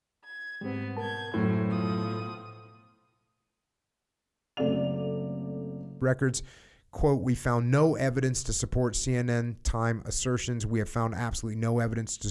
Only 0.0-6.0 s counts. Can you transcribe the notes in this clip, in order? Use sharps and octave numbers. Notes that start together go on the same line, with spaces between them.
G#6
G#2 G3 G#3 B3 C4
B2 A#4 A5 G6 G#6
F#2 A2 F#3 A3 C#4 C5
B2 F3 D#6
F#1 A3 C4 D5 F7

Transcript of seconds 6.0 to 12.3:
records, Quote, we found no evidence to support CNN Time assertions. We have found absolutely no evidence to